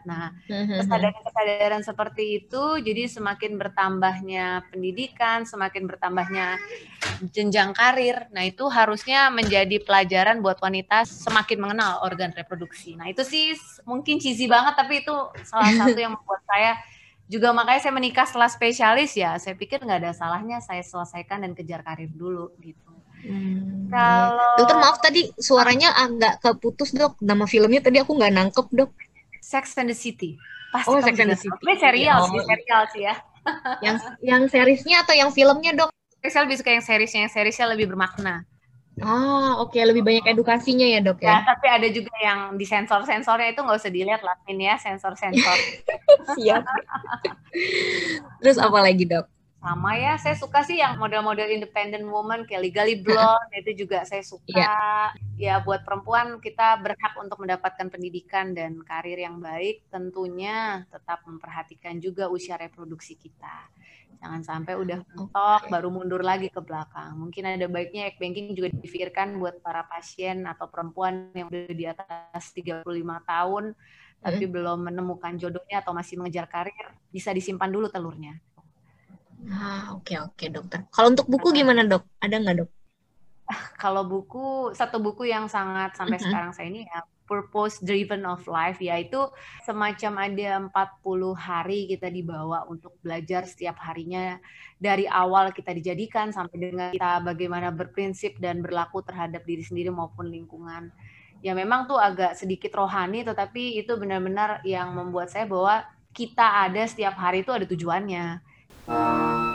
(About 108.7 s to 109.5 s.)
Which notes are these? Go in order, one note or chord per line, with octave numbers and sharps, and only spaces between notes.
A#2 D#3 E6